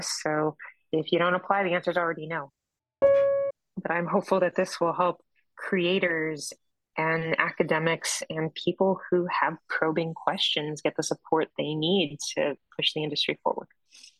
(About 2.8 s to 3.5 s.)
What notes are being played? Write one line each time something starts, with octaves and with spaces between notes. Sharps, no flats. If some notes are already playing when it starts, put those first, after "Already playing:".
C#5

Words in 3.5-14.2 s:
But I'm hopeful that this will help creators and academics and people who have probing questions get the support they need to push the industry forward.